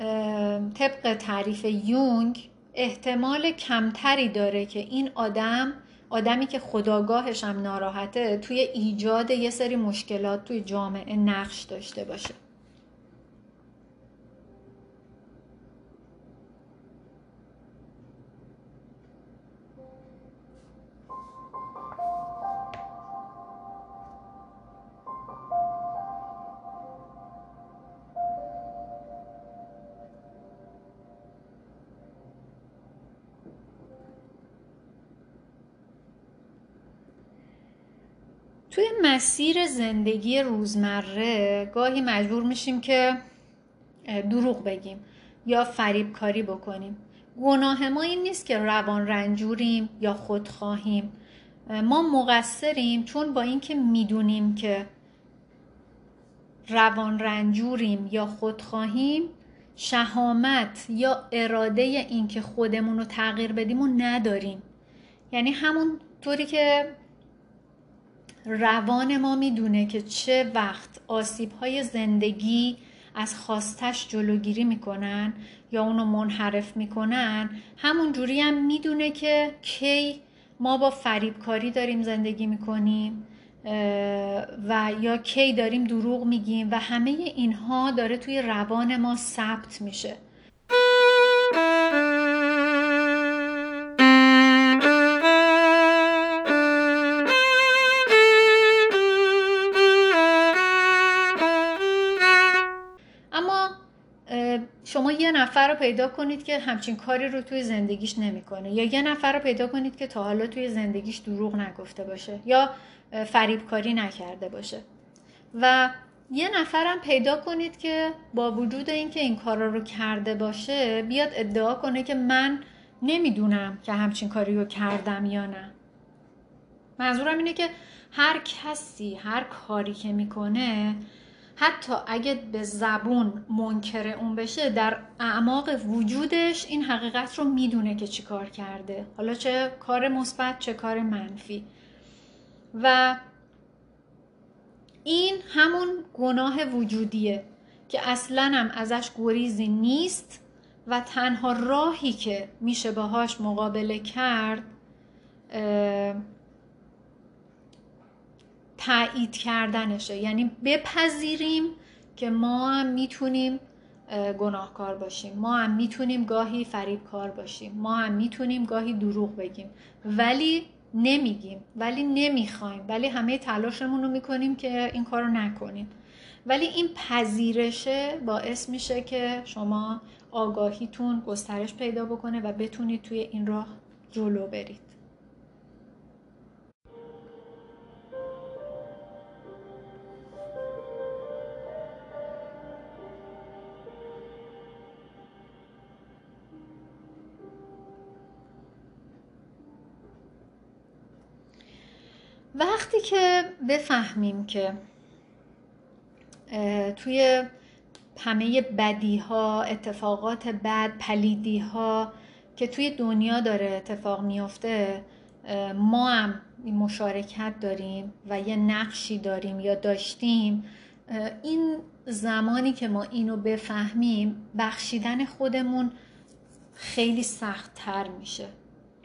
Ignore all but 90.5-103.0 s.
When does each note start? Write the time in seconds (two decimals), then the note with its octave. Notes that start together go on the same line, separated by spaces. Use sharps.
90.71 B4
91.53 E4
91.94 D4
93.99 C4
94.81 D4
95.23 E4
96.45 D4
97.28 C5
98.09 A4
98.91 G4
99.73 G4
100.14 E4
100.56 F#4
101.37 E4
101.78 G4
102.19 F#4